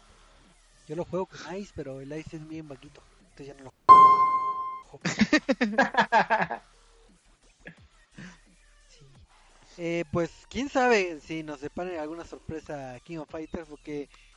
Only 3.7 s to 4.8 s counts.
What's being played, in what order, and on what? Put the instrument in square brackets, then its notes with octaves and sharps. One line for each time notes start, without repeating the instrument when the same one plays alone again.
[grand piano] C6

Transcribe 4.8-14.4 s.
juego Sí. Eh, pues quién sabe si nos depare alguna sorpresa King of Fighters porque